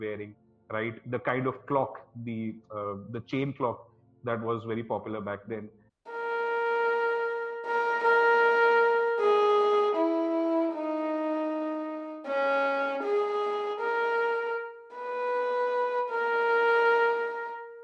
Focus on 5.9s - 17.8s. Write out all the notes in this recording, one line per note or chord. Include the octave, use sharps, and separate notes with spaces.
A#4
A#4
A#4
G#4
E4
D#4
C#4
G#4
A#4
B4
A#4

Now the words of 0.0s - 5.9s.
wearing, right? The kind of clock, the uh, the chain clock that was very popular back then.